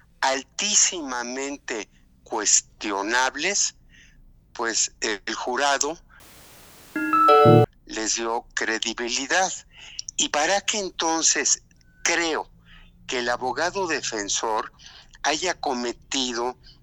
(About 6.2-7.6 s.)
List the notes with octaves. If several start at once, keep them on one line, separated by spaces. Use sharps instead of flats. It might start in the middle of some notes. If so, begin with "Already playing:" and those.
D#4
E6
A4 D5 F#5
A#2 D#3